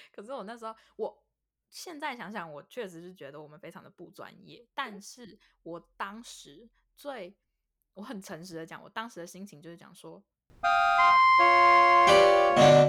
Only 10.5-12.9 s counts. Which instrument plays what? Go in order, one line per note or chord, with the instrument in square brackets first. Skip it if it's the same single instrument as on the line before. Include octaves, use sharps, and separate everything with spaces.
[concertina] F5 G5 D#6
[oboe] C6
[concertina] F4 C#5
[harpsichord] G4 B4 D5
B2 D3 D4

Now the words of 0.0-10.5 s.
可是我那时候，我现在想想，我确实是觉得我们非常的不专业。但是我当时最，我很诚实的讲，我当时的心情就是讲说。